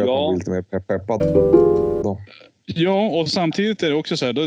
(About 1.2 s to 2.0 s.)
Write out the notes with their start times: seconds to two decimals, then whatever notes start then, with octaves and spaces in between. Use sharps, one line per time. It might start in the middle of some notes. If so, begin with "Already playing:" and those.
Already playing: F2 D#3 B4 D5
1.35 G4 B4
1.53 F4 G#4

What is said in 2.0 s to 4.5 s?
då. Ja, och samtidigt är det också så här. Då,